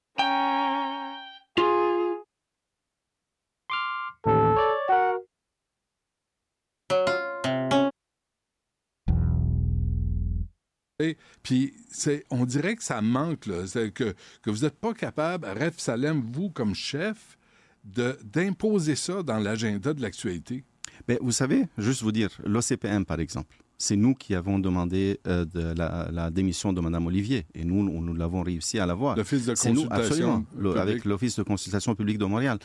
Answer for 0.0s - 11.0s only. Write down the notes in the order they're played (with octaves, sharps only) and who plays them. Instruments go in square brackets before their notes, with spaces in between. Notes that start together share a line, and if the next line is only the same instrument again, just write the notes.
[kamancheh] C#4 A#5 [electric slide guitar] G5
[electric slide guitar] F4 [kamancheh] G#4
[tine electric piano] C6 D6 F6
[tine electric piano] A1 D#2 [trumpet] A4
[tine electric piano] C#5 D5
[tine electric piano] F#4 A#4 [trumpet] F#5
[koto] F#3
F4
C3
C#4
[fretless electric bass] E1 B1 E2